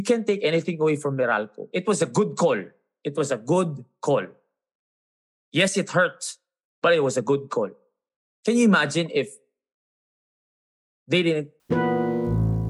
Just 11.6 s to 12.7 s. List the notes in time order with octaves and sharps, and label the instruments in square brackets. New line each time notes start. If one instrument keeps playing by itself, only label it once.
[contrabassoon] A#2 [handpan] E3 B3 B4
[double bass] A1